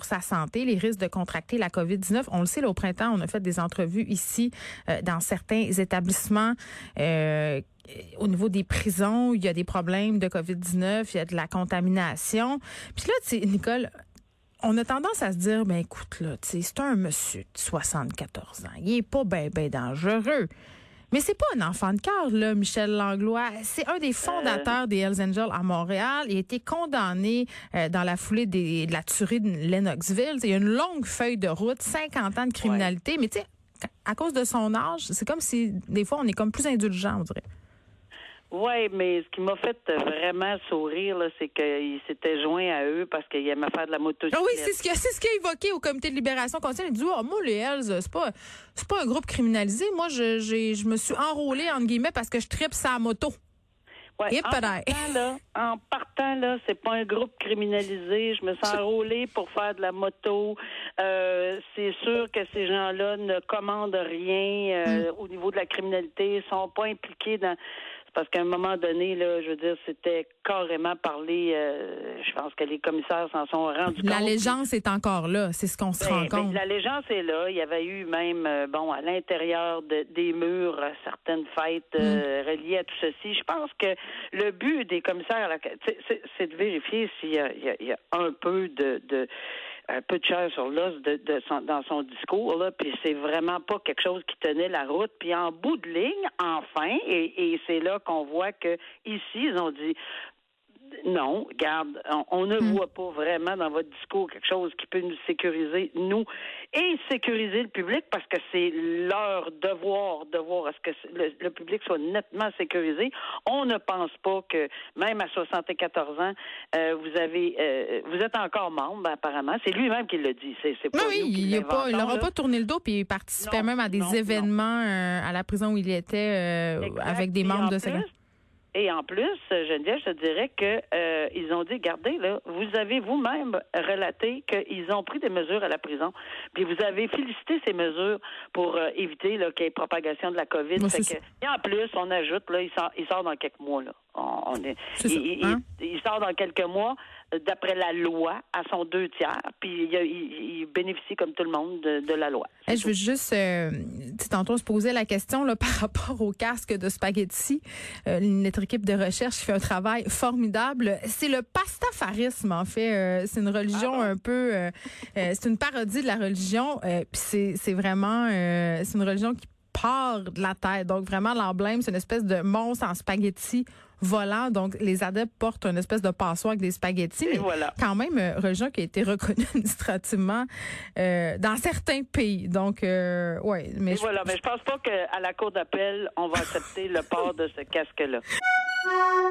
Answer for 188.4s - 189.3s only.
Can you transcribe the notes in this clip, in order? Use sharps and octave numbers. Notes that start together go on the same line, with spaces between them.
F#5
F#6
F#4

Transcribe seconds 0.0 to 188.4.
sa santé, les risques de contracter la COVID-19. On le sait, là, au printemps, on a fait des entrevues ici euh, dans certains établissements. au niveau des prisons, il y a des problèmes de COVID-19, il y a de la contamination. Puis là, tu sais, Nicole, on a tendance à se dire, ben écoute, là, c'est un monsieur de 74 ans. Il est pas ben, ben dangereux. Mais c'est pas un enfant de cœur, là, Michel Langlois. C'est un des fondateurs des Hells Angels à Montréal. Il a été condamné euh, dans la foulée des, de la tuerie de Lennoxville. Il y a une longue feuille de route, 50 ans de criminalité. Mais tu sais, à cause de son âge, c'est comme si des fois on est comme plus indulgent, on dirait. Oui, mais ce qui m'a fait vraiment sourire, là, c'est qu'il s'était joint à eux parce qu'il aimait faire de la motocyclette. Ah oui, c'est ce qu'il c'est ce qu'il a évoqué au comité de libération continue. Il dit, oh, moi, les Hells, c'est pas, c'est pas un groupe criminalisé. Moi, je, j'ai, je me suis enrôlé, entre guillemets, parce que je tripe sa moto. Ouais, en partant, là, en partant, là, c'est pas un groupe criminalisé. Je me sens enrôlée pour faire de la moto. Euh, c'est sûr que ces gens-là ne commandent rien euh, au niveau de la criminalité, Ils sont pas impliqués dans. Parce qu'à un moment donné, là, je veux dire, c'était carrément parlé. euh, je pense que les commissaires s'en sont rendus compte. L'allégeance est encore là. C'est ce qu'on se Ben, rend ben, compte. L'allégeance est là. Il y avait eu même, euh, bon, à l'intérieur de- des murs, euh, certaines fêtes euh, Mm. reliées à tout ceci. Je pense que le but des commissaires, c'est- de vérifier s'il y a, un peu de, un peu de chair sur l'os de, dans son discours là. Puis c'est vraiment pas quelque chose qui tenait la route. Puis en bout de ligne, enfin, et, et c'est là qu'on voit que ici ils ont dit non, garde, on, on ne Hmm. voit pas vraiment dans votre discours quelque chose qui peut nous sécuriser, nous, et sécuriser le public, parce que c'est leur devoir de voir à ce que le, le public soit nettement sécurisé. On ne pense pas que, même à 74 ans, euh, vous avez, euh, vous êtes encore membre, apparemment. C'est lui-même qui le dit. C'est, c'est pas Oui, oui, nous qui il n'aura pas tourné le dos puis il participait Non, même à des non, non. événements euh, à la prison où il était euh, avec des membres de sa Et en plus, Geneviève, je te dirais que euh, ils ont dit, regardez, là, vous avez vous-même relaté qu'ils ont pris des mesures à la prison, puis vous avez félicité ces mesures pour euh, éviter qu'il y ait propagation de la COVID. Fait que- et en plus, on ajoute, là, il sort, il sort dans quelques mois, là. On, on est, il, hein? il- il sort dans quelques mois, d'après la loi, à son deux tiers, puis il, a- il- il bénéficie comme tout le monde de, de la loi. Eh, je veux juste, euh, tantôt on se posait la question là, par rapport au casque de spaghetti. Euh, notre équipe de recherche fait un travail formidable. C'est le pastafarisme en fait. Euh, c'est une religion Ah un peu, euh, euh, c'est une parodie de la religion. Euh, Puis c'est c'est vraiment, euh, c'est une religion qui part de la tête. Donc vraiment l'emblème, c'est une espèce de monstre en spaghetti volant. Donc les adeptes portent une espèce de passoire avec des spaghettis. Et mais voilà. quand même euh, religion qui a été reconnue administrativement euh, dans certains pays. Donc, euh, ouais, mais Et je- voilà, mais je pense pas qu'à la cour d'appel, on va accepter le port de ce casque-là.